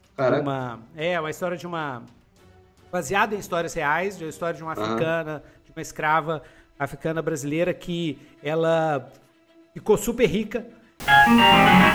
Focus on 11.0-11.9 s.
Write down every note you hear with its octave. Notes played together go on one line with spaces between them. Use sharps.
F5 G#5
A#3
G3 A#5
E3 G3 G#3 C4
D2 F#3 G#3 B3 G#4 F#5
G#3 B3 C4 D#4 E4 F#4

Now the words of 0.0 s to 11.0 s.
uma é, uma história de uma. baseada em histórias reais, de uma história de uma africana, de uma escrava africana brasileira que ela ficou super rica